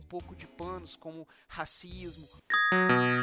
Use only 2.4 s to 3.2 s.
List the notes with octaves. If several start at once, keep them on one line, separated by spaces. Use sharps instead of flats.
D#6 G#6 A#6
F#3
B2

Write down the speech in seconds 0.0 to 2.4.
pouco de panos, como racismo,